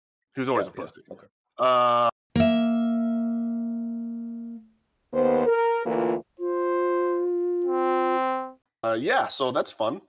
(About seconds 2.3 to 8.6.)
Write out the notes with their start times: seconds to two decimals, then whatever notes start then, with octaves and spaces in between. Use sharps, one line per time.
2.35 A#3 E5
5.14 D#2 B3 C5
5.46 A#4
5.86 D2 E3 A#3 F4
6.39 F4 C5
7.64 C4